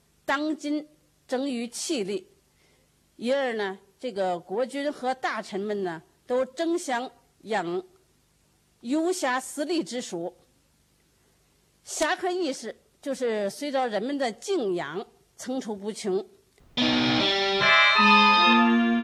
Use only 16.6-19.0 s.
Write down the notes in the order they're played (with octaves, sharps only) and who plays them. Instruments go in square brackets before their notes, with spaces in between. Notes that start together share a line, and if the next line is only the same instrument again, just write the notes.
[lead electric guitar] B3 D#4
G3
[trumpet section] G#3 D5 E5 [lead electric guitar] C5
[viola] G#3 B5 [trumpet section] A5 D#6
[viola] A#3 F4